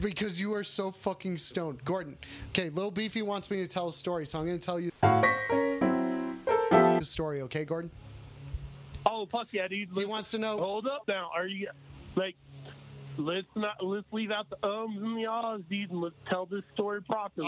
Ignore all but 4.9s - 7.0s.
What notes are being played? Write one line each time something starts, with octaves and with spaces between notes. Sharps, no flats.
A2 F#4 F5
C5 C#6 A#6 B6
C#4 A#4
F#3 C4 E4
A4 A#4 C5
F3 B3 F4 G4 A4 E5